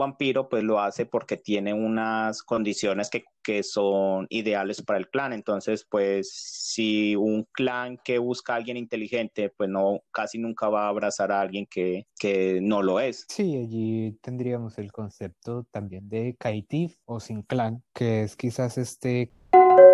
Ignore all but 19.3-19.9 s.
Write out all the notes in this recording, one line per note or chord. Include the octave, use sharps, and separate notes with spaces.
F#4 F#5
F#5
C#5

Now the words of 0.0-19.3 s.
vampiro, pues lo hace porque tiene unas condiciones que, que son ideales para el clan. Entonces, pues si un clan que busca a alguien inteligente, pues no, casi nunca va a abrazar a alguien que, que no lo es. Sí, allí tendríamos el concepto también de Kaitif o sin clan, que es quizás este